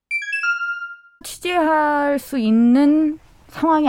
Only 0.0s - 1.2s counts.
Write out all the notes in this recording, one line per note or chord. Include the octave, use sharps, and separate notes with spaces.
D7
G#6
E7
F6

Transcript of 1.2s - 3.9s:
취재할 수 있는 상황이